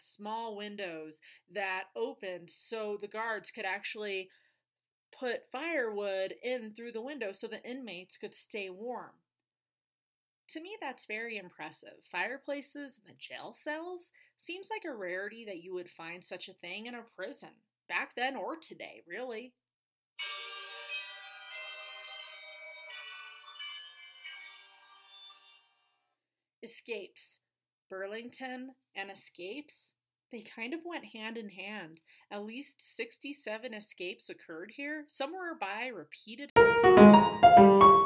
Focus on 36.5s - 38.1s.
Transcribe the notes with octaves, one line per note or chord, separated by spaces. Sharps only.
A#4
F#4
G#3
A#5
F5
G3
C#6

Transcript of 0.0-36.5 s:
small windows that opened so the guards could actually put firewood in through the window so the inmates could stay warm. To me, that's very impressive. Fireplaces in the jail cells seems like a rarity that you would find such a thing in a prison back then or today, really. Escapes. Burlington and escapes, they kind of went hand in hand. At least 67 escapes occurred here. Some were by repeated